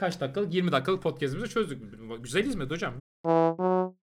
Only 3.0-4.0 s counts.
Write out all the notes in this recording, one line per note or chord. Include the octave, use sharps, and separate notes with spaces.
E3
F#3